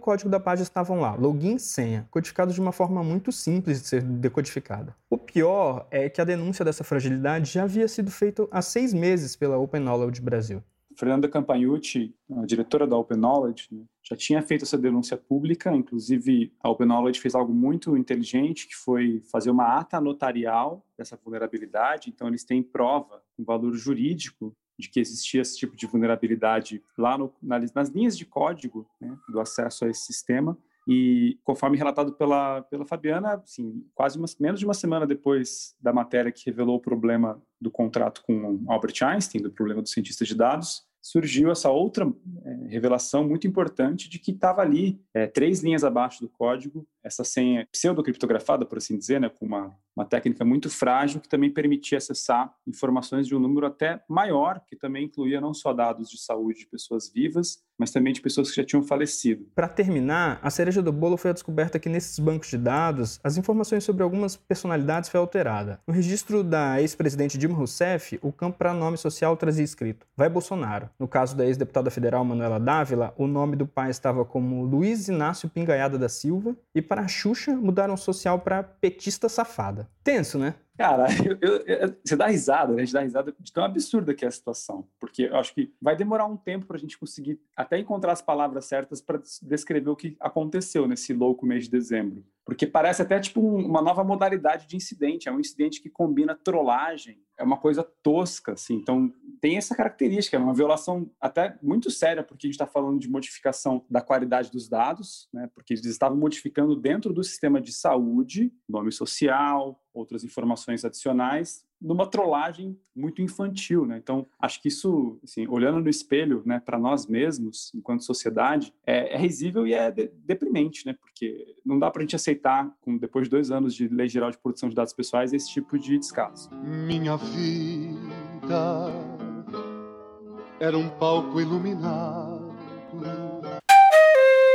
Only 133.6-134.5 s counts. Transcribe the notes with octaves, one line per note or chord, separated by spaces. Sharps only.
G5
D#5
C5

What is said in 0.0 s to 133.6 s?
código da página estavam lá, login e senha, codificados de uma forma muito simples de ser decodificada. O pior é que a denúncia dessa fragilidade já havia sido feita há seis meses pela Open Knowledge Brasil. Fernanda Campagnucci, a diretora da Open Knowledge, né, já tinha feito essa denúncia pública, inclusive a Open Knowledge fez algo muito inteligente, que foi fazer uma ata notarial dessa vulnerabilidade, então eles têm prova, um valor jurídico de que existia esse tipo de vulnerabilidade lá no, nas linhas de código né, do acesso a esse sistema, e conforme relatado pela, pela Fabiana, assim, quase uma, menos de uma semana depois da matéria que revelou o problema do contrato com Albert Einstein, do problema do cientista de dados, surgiu essa outra é, revelação muito importante de que estava ali, é, três linhas abaixo do código, essa senha pseudocriptografada, por assim dizer, né, com uma, uma técnica muito frágil que também permitia acessar informações de um número até maior, que também incluía não só dados de saúde de pessoas vivas, mas também de pessoas que já tinham falecido. Para terminar, a cereja do bolo foi a descoberta que nesses bancos de dados, as informações sobre algumas personalidades foi alterada. No registro da ex-presidente Dilma Rousseff, o campo para nome social trazia escrito Vai Bolsonaro. No caso da ex-deputada federal Manuela Dávila, o nome do pai estava como Luiz Inácio Pingaiada da Silva e para a Xuxa mudaram social para petista safada. Tenso, né? Cara, eu, eu, você dá risada, né? A gente dá risada de tão absurda que é a situação. Porque eu acho que vai demorar um tempo para a gente conseguir até encontrar as palavras certas para descrever o que aconteceu nesse louco mês de dezembro. porque parece até tipo uma nova modalidade de incidente, é um incidente que combina trollagem, é uma coisa tosca, assim, então tem essa característica, é uma violação até muito séria, porque a gente está falando de modificação da qualidade dos dados, né, porque eles estavam modificando dentro do sistema de saúde, nome social, outras informações adicionais, numa trollagem muito infantil, né? Então, acho que isso, assim, olhando no espelho, né, para nós mesmos, enquanto sociedade, é, é risível e é de, deprimente, né? Porque não dá para a gente aceitar, com, depois de dois anos de lei geral de proteção de dados pessoais, esse tipo de descaso. Minha vida era um palco iluminado.